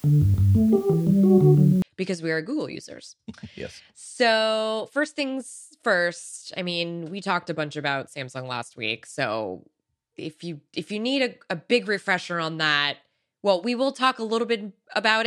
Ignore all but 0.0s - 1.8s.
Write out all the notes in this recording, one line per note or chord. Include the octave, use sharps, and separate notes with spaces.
D3
G2
G2
A3
G4
E3
G3
F#4
D3
F#3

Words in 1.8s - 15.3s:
because we are Google users. yes So, first things first, I mean, we talked a bunch about Samsung last week. So, if you if you need a, a big refresher on that, well, we will talk a little bit about